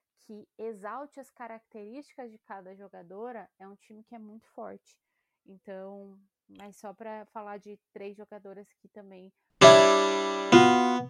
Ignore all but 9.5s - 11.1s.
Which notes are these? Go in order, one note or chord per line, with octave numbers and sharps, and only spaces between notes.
G3 D4 E4 C#5 E5
B3 F4 F#4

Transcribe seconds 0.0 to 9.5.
que exalte as características de cada jogadora, é um time que é muito forte. Então, mas só para falar de três jogadoras que também